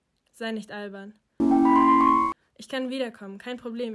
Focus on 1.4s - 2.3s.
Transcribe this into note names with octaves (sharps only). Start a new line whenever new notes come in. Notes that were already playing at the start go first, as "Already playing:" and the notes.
Already playing: A#3 C#4 E4 G#4
G5
B5
C6
C#6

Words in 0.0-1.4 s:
Sei nicht albern.